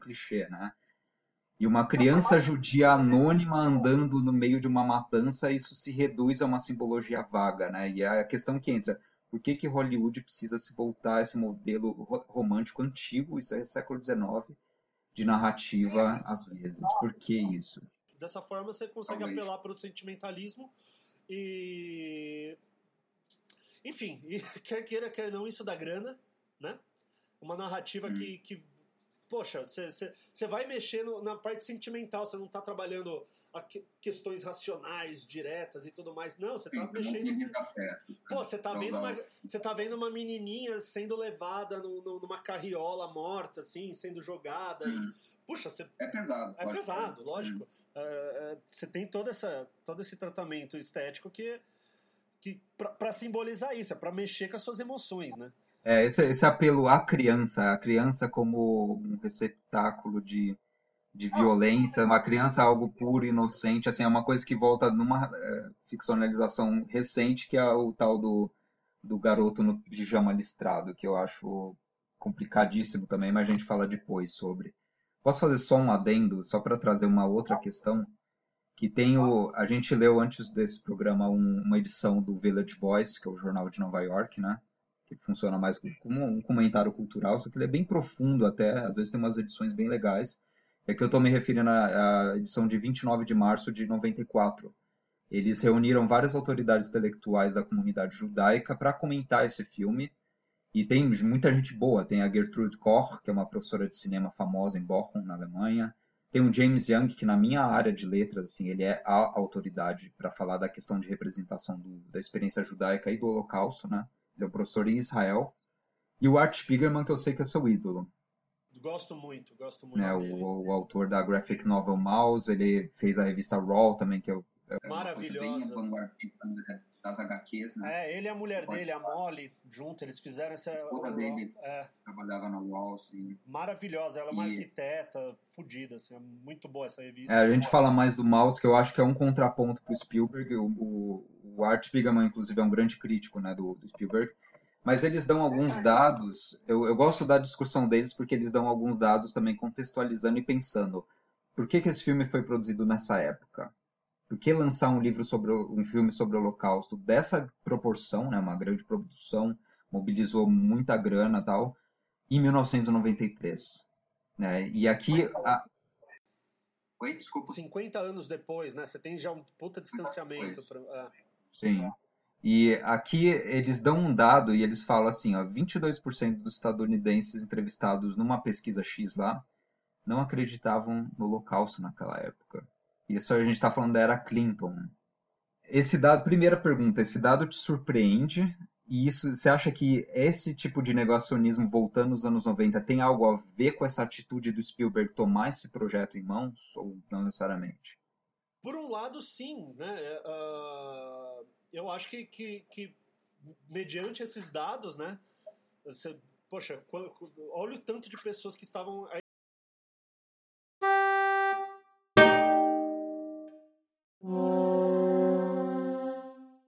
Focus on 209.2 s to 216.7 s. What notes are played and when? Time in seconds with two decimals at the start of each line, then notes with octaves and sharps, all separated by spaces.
210.82 G4
212.17 D#4 G4
214.24 F#3 C4